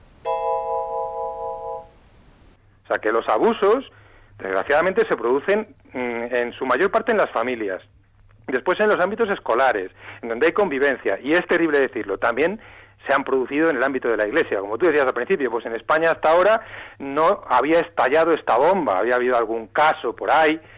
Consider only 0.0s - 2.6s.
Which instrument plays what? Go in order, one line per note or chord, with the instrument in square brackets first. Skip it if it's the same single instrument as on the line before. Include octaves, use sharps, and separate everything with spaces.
[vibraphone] A#4 C5 E5 G#5 B5